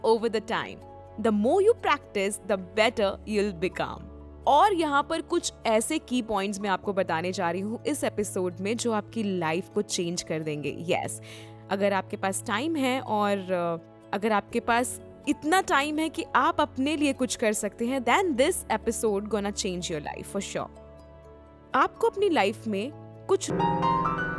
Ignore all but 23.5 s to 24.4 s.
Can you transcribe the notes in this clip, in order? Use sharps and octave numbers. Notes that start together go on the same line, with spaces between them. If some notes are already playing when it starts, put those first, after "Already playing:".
Already playing: G1 F2 C3 D#3 F#3
G#5 A#5
A#5 C6
D6 E6
F#6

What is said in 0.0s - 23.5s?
over the time the more you practice the better you'll become और यहाँ पर कुछ ऐसे की पॉइंट्स मैं आपको बताने जा रही हूँ इस एपिसोड में जो आपकी लाइफ को चेंज कर देंगे। यस yes, अगर आपके पास टाइम है और अगर आपके पास इतना टाइम है कि आप अपने लिए कुछ कर सकते हैं then this episode gonna change your life for sure आपको अपनी लाइफ में कुछ